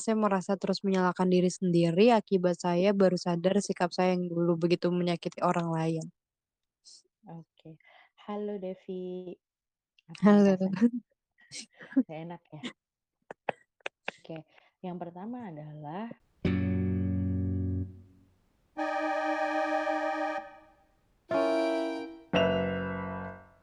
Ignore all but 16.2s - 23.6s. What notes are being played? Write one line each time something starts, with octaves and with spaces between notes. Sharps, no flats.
F#2 A#2 F#3
D#4 D5 D#5 G5 G#5
C#4 E4 F4 A#4 E5 G5
F#1 B4 E5 E7 F7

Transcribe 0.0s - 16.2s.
saya merasa terus menyalahkan diri sendiri akibat saya baru sadar sikap saya yang dulu begitu menyakiti orang lain." Oke. Halo Devi, Halo. enak ya? Oke, yang pertama adalah,